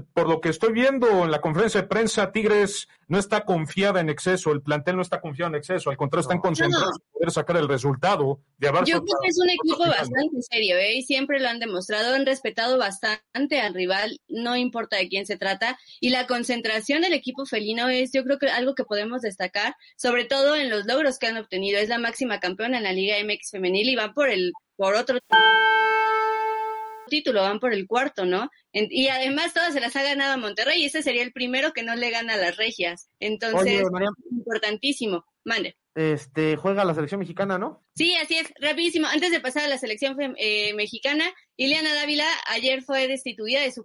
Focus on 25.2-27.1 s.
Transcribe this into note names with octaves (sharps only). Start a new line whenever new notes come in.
A4 A5 G6 G7